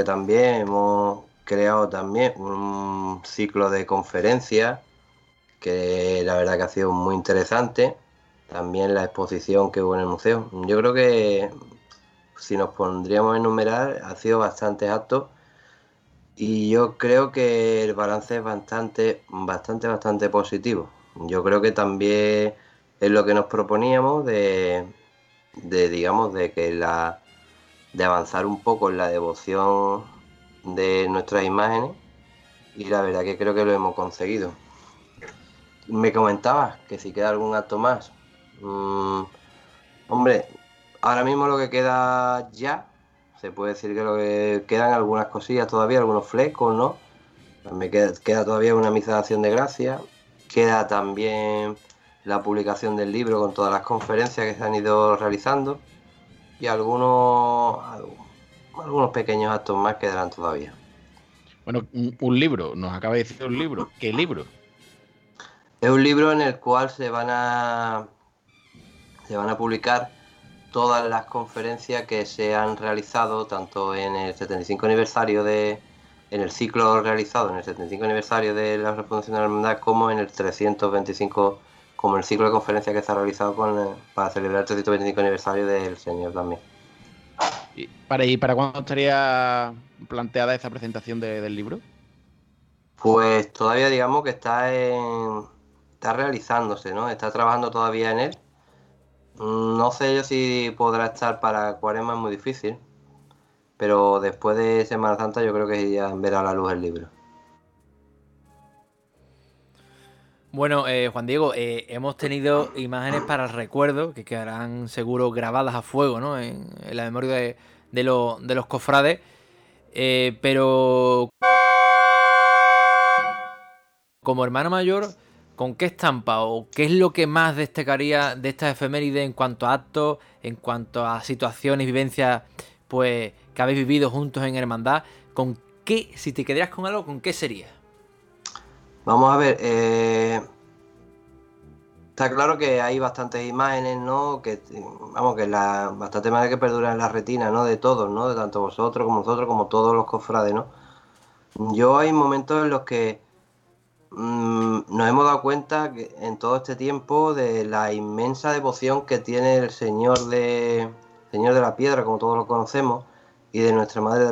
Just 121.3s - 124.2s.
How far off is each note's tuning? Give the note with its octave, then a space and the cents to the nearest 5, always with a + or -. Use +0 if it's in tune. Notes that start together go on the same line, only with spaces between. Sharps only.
C5 +0 F#5 +0 C#6 +45